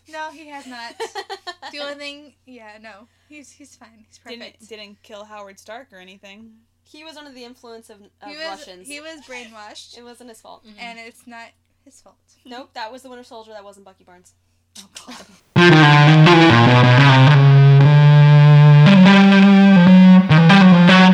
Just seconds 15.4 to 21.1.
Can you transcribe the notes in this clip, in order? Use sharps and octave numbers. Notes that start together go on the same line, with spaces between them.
F3
D#3
D3
D#3
F3
E3
A#2
B2
B2
C#3
C3
D3
C#3
C#3
D3
G3
F#3
G3
F3
F#3
D#3
E3
G3
F#3
F3
F#3